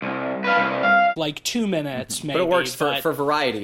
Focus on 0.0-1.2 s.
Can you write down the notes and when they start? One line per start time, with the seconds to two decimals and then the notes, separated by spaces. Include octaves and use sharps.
0.02 C2
0.44 B4 F5
0.57 C2
0.83 F5